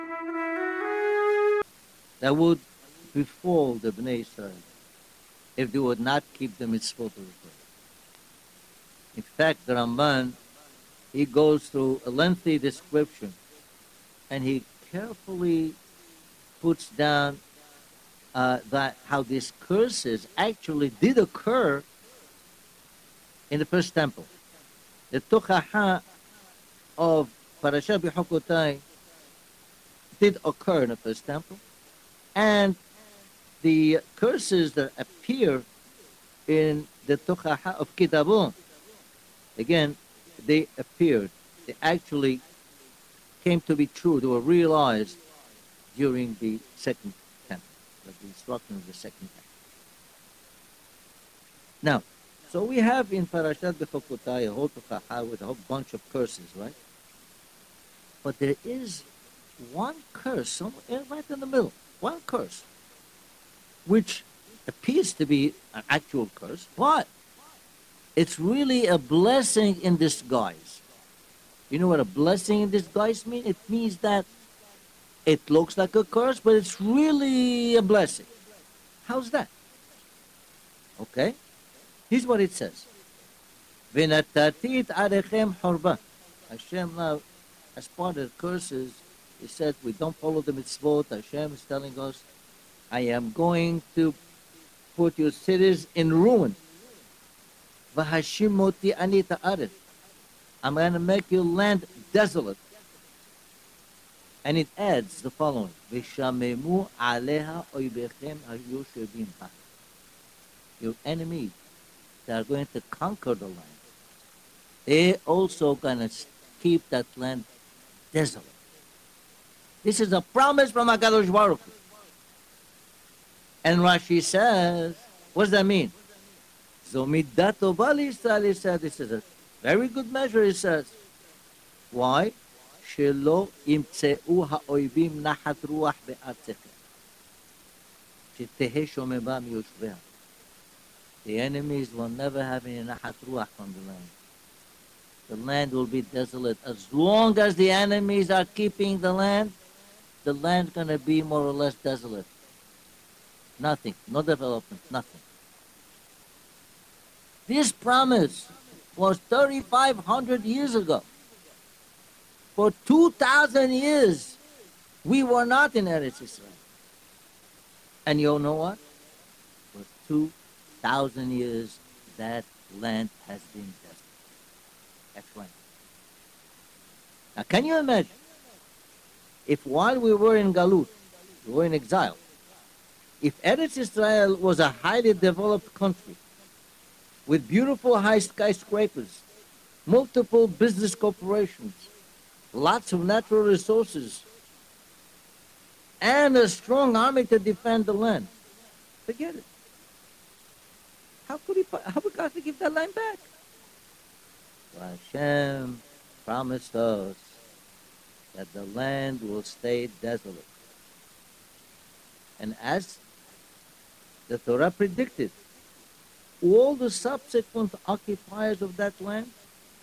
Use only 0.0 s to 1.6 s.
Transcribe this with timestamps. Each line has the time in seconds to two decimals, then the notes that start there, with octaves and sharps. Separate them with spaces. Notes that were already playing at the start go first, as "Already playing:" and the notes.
Already playing: E4
0.26 F4
0.32 E4
0.56 F#4
0.81 G#4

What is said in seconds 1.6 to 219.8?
that would befall the Bnei Israel if they would not keep the mitzvot of Torah. In fact, the Ramban, he goes through a lengthy description and he carefully puts down uh, that how these curses actually did occur in the first temple. The Tuchaha of Parashat Bechukotai did occur in the first temple, and the curses that appear in the Tuchaha of Ki Tavo, again, they appeared. They actually came to be true. They were realized during the second temple, the destruction of the second temple. Now, so we have in Parashat Bechukotai a whole Tuchaha with a whole bunch of curses, right? But there is one curse somewhere right in the middle, one curse, which appears to be an actual curse, but it's really a blessing in disguise. You know what a blessing in disguise means? It means that it looks like a curse, but it's really a blessing. How's that? Okay? Here's what it says. Hashem now, as part of curses, he said, we don't follow the mitzvot. Hashem is telling us, I am going to put your cities in ruin. V'hashimoti anita aret. I'm going to make your land desolate. And it adds the following: V'shamemu aleha oibechem hayoshevim ha. Your enemies that are going to conquer the land, they also going to keep that land desolate. This is a promise from HaKadosh Baruch And Rashi says, what does that mean? Zomidat He said, this is a very good measure, he says. Why? שלא ימצאו האויבים נחת רוח בארצכם, שתהא שוממה מיושביה. The enemies will never have any נחת ruach from the land. The land will be desolate. As long as the enemies are keeping the land, the land's going to be more or less desolate. Nothing, no development, nothing. This promise was 3,500 years ago. For 2,000 years, we were not in Eretz Israel. And you know what? For 2,000 years, that land has been desolate. That's right. Now, can you imagine if while we were in Galut, we were in exile, if Eretz Israel was a highly developed country with beautiful high skyscrapers, multiple business corporations, lots of natural resources, and a strong army to defend the land. Forget it. How could he? How would God give that land back? Well, Hashem promised us that the land will stay desolate. And as the Torah predicted, all the subsequent occupiers of that land